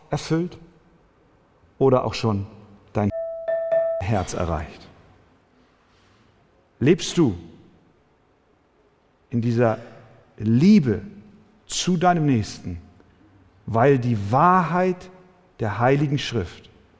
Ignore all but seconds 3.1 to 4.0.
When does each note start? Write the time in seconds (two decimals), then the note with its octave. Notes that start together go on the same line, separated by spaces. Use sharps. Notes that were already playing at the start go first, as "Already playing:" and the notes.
Already playing: E5
3.48 E5
3.72 E5